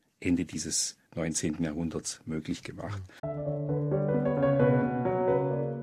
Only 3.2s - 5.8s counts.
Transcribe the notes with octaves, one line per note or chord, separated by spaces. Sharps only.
D3 E5
D5
D3 C#5
D3 B4
G3 C#5
B4
B3
C#5
C#3
C#5
B2 B4
B2
F#3
C#3 B4
A#3 D5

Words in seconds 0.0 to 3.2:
Ende dieses 19. Jahrhunderts möglich gemacht.